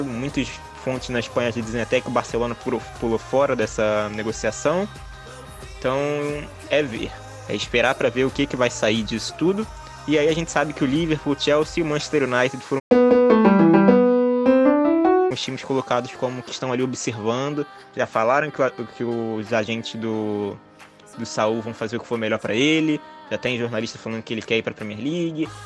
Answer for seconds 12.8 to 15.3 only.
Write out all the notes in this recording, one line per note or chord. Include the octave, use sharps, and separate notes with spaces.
B3
B3
A3
G3
E3
G3
B3
C4
D4
E4
F#4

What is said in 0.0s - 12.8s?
Muitas fontes na Espanha dizem até que o Barcelona pulou, pulou fora dessa negociação. Então, é ver. É esperar para ver o que, que vai sair disso tudo. E aí a gente sabe que o Liverpool, o Chelsea e o Manchester United foram